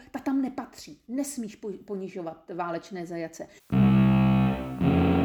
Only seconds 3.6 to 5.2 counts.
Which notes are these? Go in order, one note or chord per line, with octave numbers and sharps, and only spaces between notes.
C2
F2 C#3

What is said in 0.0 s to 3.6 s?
ta tam nepatří. Nesmíš ponižovat válečné zajace.